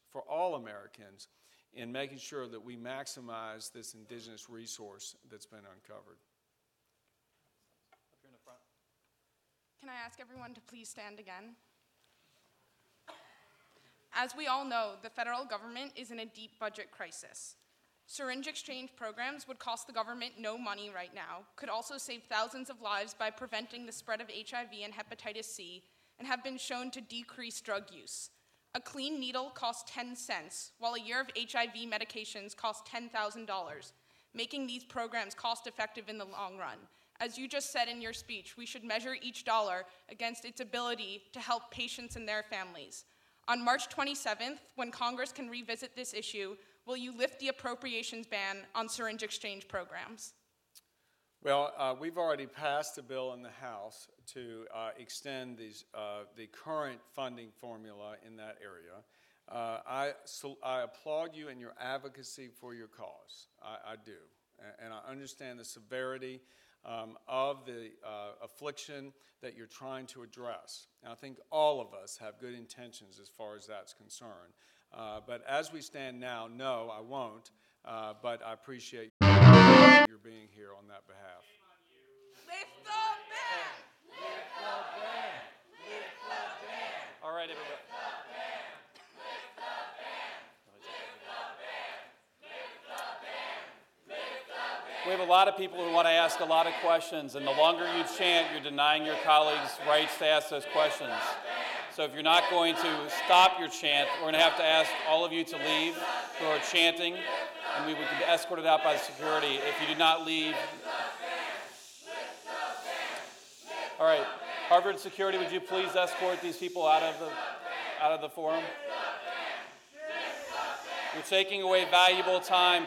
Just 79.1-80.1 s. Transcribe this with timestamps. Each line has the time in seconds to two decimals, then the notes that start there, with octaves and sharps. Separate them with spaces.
79.22 G2
79.41 B1
79.53 F#3 A#4
79.67 C4 D4
79.82 D4